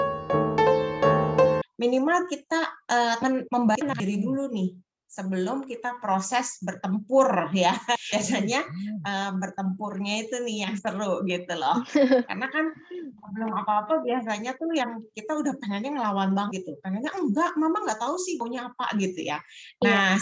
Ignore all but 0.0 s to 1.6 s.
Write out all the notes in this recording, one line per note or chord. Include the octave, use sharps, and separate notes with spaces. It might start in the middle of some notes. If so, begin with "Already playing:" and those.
Already playing: D#2 D#3 A3 C#5
D#2 D#3 A3 C#5
A4
C5
D#2 D#3 A3 C#5
C5